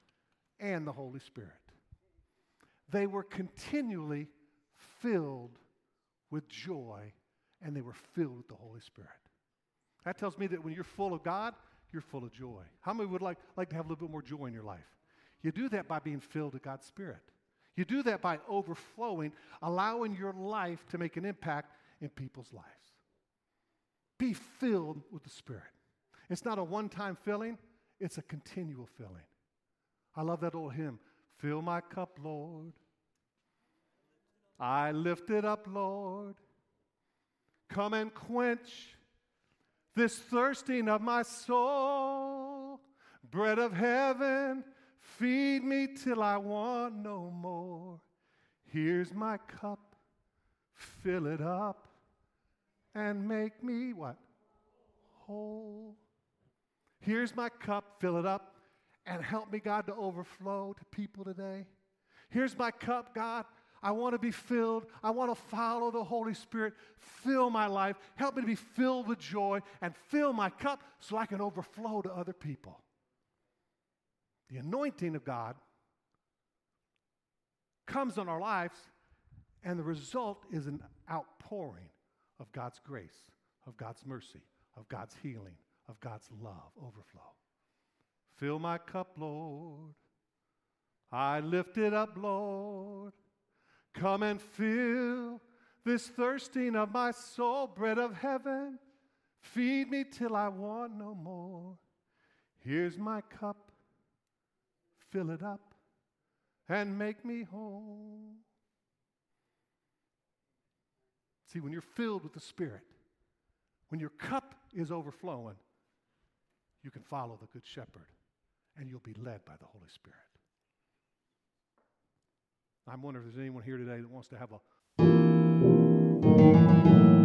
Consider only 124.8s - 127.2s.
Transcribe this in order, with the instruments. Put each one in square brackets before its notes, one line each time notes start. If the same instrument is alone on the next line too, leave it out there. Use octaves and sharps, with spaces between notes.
[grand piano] C3 F3 A#3 D4 F4 [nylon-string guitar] E3
[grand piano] C3 F3 A#3 D4 F4
[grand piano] A2 F#3 A#3 D#4 [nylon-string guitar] D#3
[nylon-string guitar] D#3
E3
E3
[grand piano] A2 F#3 A#3 D#4 [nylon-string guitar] E3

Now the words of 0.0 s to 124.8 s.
and the Holy Spirit. They were continually filled with joy and they were filled with the Holy Spirit. That tells me that when you're full of God, you're full of joy. How many would like, like to have a little bit more joy in your life? You do that by being filled with God's Spirit. You do that by overflowing, allowing your life to make an impact in people's lives. Be filled with the Spirit. It's not a one time filling, it's a continual filling. I love that old hymn Fill my cup, Lord. I lift it up, Lord. Come and quench this thirsting of my soul. Bread of heaven, feed me till I want no more. Here's my cup, fill it up, and make me what? Whole. Here's my cup, fill it up, and help me, God, to overflow to people today. Here's my cup, God. I want to be filled. I want to follow the Holy Spirit. Fill my life. Help me to be filled with joy and fill my cup so I can overflow to other people. The anointing of God comes on our lives, and the result is an outpouring of God's grace, of God's mercy, of God's healing, of God's love overflow. Fill my cup, Lord. I lift it up, Lord. Come and fill this thirsting of my soul, bread of heaven. Feed me till I want no more. Here's my cup. Fill it up and make me whole. See, when you're filled with the Spirit, when your cup is overflowing, you can follow the Good Shepherd and you'll be led by the Holy Spirit. I'm wondering if there's anyone here today that wants to have a,